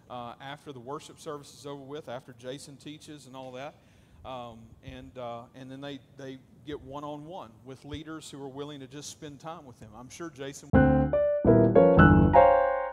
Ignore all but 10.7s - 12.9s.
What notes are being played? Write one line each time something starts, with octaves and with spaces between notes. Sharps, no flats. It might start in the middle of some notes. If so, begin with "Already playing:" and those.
D2 C4 F#6
D5
D#1 B3 E4 A#4
F3 C#4 A#4 B4 C#5 F5
G1 E2 D3 E6 F#6
C5 C#5 F5 G5 G#5 A#5